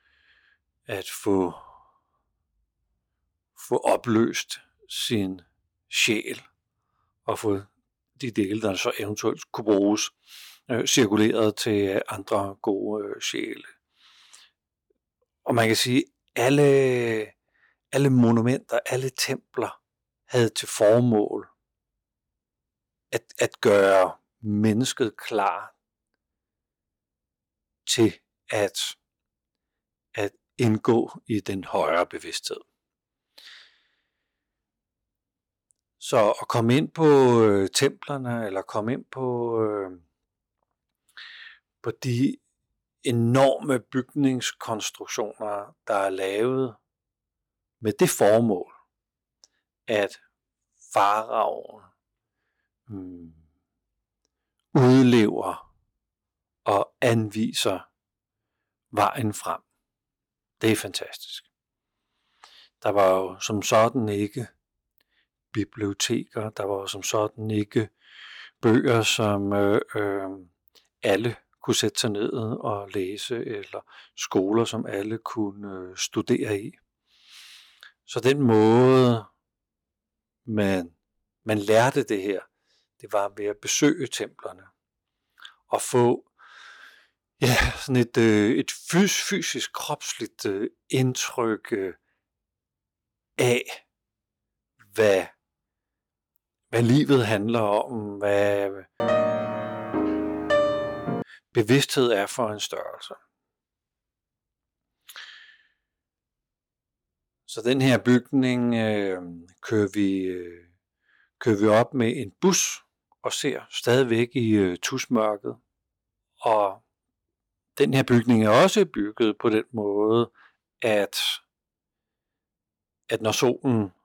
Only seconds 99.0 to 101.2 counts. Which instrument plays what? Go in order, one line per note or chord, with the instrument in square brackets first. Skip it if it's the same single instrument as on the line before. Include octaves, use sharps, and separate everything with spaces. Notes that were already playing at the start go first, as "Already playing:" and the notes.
Already playing: [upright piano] A2 F#3 A#3 [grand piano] D5
[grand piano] D#5
[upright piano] D#2 D#3 G#3 C4 D#4
[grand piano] D5
[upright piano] C#3 F3 A#3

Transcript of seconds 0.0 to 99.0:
at få, få opløst sin sjæl og få de dele, der så eventuelt kunne bruges, øh, cirkuleret til andre gode øh, sjæle. Og man kan sige, alle, alle monumenter, alle templer havde til formål at, at gøre mennesket klar til at, at indgå i den højere bevidsthed. Så at komme ind på øh, templerne, eller komme ind på, øh, på de enorme bygningskonstruktioner, der er lavet med det formål, at faraoen mm, udlever og anviser vejen frem. Det er fantastisk. Der var jo som sådan ikke biblioteker, der var som sådan ikke bøger, som øh, øh, alle kunne sætte sig ned og læse, eller skoler, som alle kunne øh, studere i. Så den måde, man, man lærte det her, det var ved at besøge templerne og få ja, sådan et, øh, et fys- fysisk, kropsligt øh, indtryk øh, af, hvad, hvad livet handler om, hvad